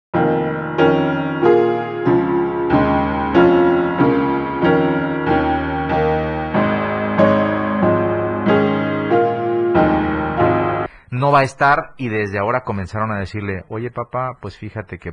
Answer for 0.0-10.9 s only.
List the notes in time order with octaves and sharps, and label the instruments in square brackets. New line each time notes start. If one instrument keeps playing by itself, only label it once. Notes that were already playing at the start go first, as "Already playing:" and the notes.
[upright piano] F1 F2 D#3 A#3
F2 D#3 C#4 A#4
A#2 A#3 F4 G#4
C#2 C#3 F3
D#2 C#3 G#3
F1 F2 F3 C#4 F4
C#2 C#3 A#3
F2 D#3 C#4 A#4
D#2 D#3 C#4
D#2 D#3 A#3
G#1 G#2 G#3
G#1 G#2 G#3 D#4 C#5
G#1 G#2 F3 G#3
G#2 D#3 C#4 G#4
A#2 A#3 F4
F1 D#2 D#3 G#3 D#4
G#1 G#2 F3 G#3 F4